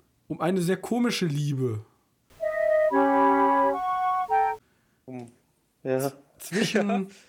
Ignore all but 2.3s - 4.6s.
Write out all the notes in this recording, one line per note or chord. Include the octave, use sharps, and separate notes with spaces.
D#5 E5
C#4 G4 C#5 B5
F#5 C#6
A4 G5 A#5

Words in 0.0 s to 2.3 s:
um eine sehr komische Liebe.